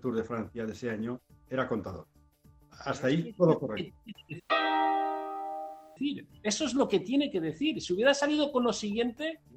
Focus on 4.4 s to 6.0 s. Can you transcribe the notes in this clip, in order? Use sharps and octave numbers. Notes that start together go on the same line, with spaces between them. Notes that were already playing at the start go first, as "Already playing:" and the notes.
D#4 G4 E5